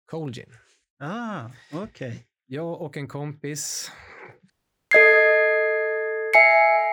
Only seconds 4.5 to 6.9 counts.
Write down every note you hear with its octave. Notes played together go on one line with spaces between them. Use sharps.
A4 D#5 G#6 C7
E5 G#5 C7 C#7